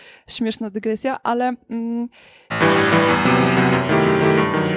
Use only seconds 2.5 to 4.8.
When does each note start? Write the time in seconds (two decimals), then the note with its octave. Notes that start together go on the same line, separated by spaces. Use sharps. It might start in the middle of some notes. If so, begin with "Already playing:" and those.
Already playing: A1
2.60 G2 E3 G3
2.76 A1
2.92 G2 E3 G3
3.08 E2
3.25 C3 F#3 B3
3.40 E2
3.57 C3 F#3 B3
3.72 F#2
3.89 D#3 A3 E4 G4
4.05 F#2
4.21 D#3 A3 E4 G4
4.37 G2
4.54 D#3 F#3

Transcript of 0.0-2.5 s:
śmieszna dygresja, ale mm,